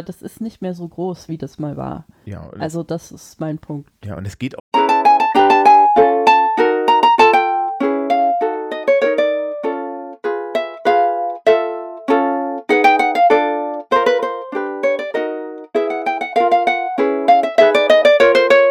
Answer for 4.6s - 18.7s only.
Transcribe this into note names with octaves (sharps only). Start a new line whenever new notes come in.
C#4 E4 G#4 B4 A#5
A5
G#5
A5
D4 G4 B4 A#5
A5
G#5
C#4 F4 A4
A5
D#4 F#4 A#4
A#5
A#5
F4 A4 A5
G5
C#4 E4 G#4 B4
F5
D#4 F#4 A4
D#5
C#5
D#4 F#4 A#4 C#5
D5
C#4 F4 A4
F4 G#4 B4
E5
F4 G#4 B4 F5
F4 A4 E5
C#4 F4 A4
D#4 G#4 B4 F#5
G5
F#5
F5
D4 F4 A4 D5
F4 A#4 C5
B4
C5
D4 G4 B4
C#5
D5
D#4 F#4 A#4 D#5
E4 G#4 B4 E5
F#5
G5
F#5
F4 A#4 F5
F5
F#5
C#4 E4 G#4 B4
F5
E5
D#4 G#4 B4 E5
D5
D#5
D5
F4 A#4 C#5
C5
C#5